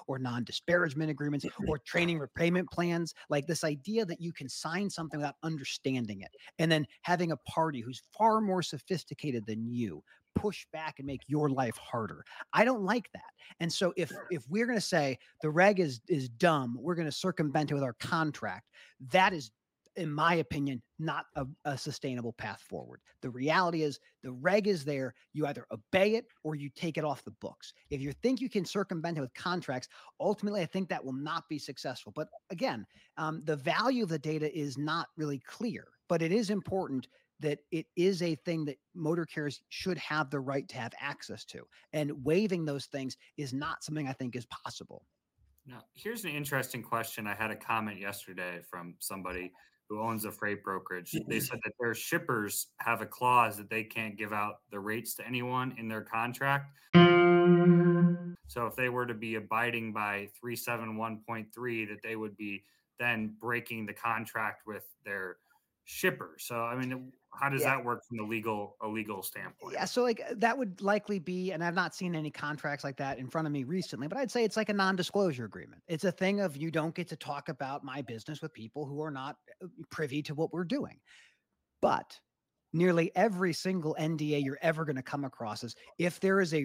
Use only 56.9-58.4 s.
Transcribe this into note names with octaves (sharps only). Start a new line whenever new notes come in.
F3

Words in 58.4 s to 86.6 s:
So if they were to be abiding by 371.3, that they would be then breaking the contract with their shipper. So I mean, how does yeah. that work from a legal a legal standpoint? Yeah, so like that would likely be, and I've not seen any contracts like that in front of me recently, but I'd say it's like a non-disclosure agreement. It's a thing of you don't get to talk about my business with people who are not uh, privy to what we're doing. But nearly every single NDA you're ever going to come across is if there is a